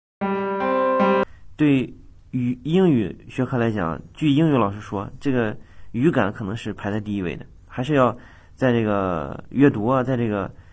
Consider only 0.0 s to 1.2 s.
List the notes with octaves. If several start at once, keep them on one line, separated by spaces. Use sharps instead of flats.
G3
C4
G3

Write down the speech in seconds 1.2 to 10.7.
对语英语学科来讲，据英语老师说，这个语感可能是排在第一位的，还是要在这个阅读啊，在这个